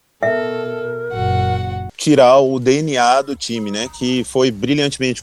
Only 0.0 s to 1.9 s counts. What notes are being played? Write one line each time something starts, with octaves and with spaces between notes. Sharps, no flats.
B2 A4 A#4 E5
F#1 A#2 F#4 F#5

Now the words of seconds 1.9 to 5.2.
tirar o DNA do time, né? Que foi brilhantemente